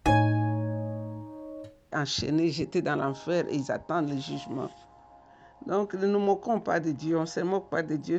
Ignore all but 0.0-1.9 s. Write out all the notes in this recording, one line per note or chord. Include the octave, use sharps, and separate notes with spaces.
A2 A3 D#4 C#5 G#5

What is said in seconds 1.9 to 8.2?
enchaînés, jetés dans l'enfer et ils attendent le jugement. Donc ne nous moquons pas de Dieu, on ne se moque pas de Dieu.